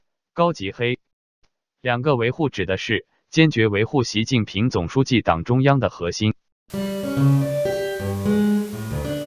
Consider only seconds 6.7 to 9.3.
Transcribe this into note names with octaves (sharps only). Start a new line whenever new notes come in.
G3
C#4
C#3
D5
G4
G2
G#3
A2
D2
D4